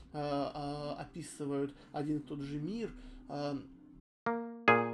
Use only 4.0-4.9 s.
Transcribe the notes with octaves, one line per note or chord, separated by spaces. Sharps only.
A#3
A#2 G#4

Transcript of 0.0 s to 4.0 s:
э, э, описывают один и тот же мир, э,